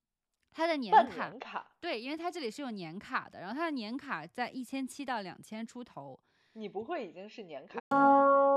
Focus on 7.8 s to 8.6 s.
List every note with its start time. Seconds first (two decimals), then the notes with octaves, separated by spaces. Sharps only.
7.91 C#4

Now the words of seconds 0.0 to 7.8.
它的年卡，对，因为它这里是有年卡的，然后它的年卡在一千七到两千出头。你不会已经是年卡？